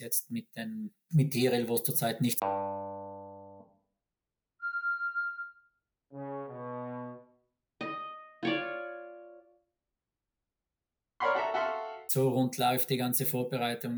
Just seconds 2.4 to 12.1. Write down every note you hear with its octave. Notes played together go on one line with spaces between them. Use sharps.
G2
F6
C#3
B2
D#5
F4 C#5 D5
A#4 C#5 D5 F#5 B5 C6
F#4 A4 E5 A#5
F#4 A4 E5 F5 C6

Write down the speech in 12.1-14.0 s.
so rund läuft, die ganze Vorbereitung,